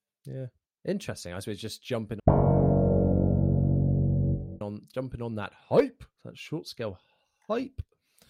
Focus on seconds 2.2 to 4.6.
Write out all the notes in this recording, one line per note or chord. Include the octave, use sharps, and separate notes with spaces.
F#1 E2 C#3